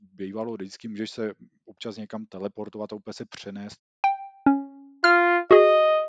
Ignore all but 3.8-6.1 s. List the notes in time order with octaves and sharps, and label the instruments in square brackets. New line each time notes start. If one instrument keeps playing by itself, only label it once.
[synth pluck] G5
C#4
[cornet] F4 [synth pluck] F6
[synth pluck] F#4 G#4 [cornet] D#5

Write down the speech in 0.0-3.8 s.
bývalo vždycky, můžeš se občas někam teleportovat a úplně se přenést